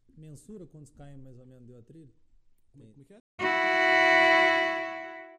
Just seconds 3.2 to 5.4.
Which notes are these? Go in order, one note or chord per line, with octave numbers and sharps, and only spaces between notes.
E4 F#4